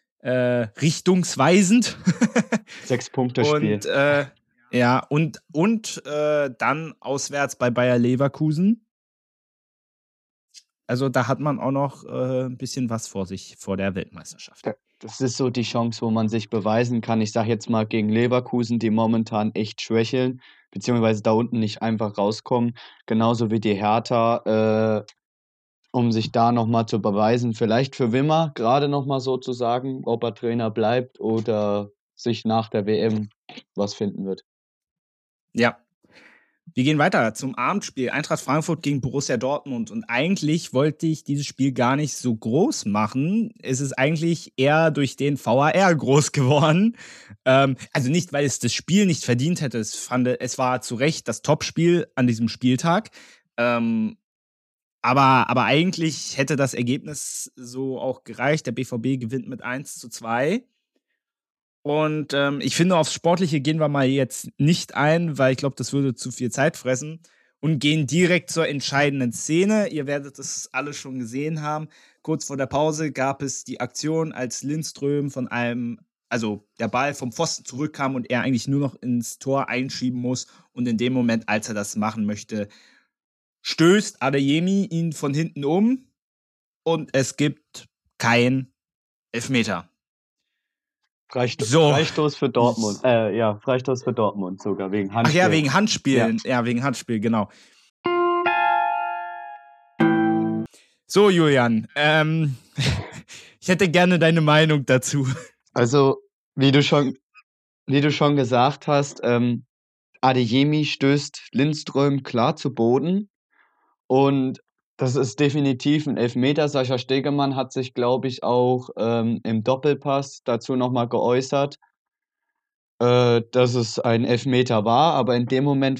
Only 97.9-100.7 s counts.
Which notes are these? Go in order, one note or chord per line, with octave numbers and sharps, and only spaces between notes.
F4
F5 G#5 A5
A2 E3 G5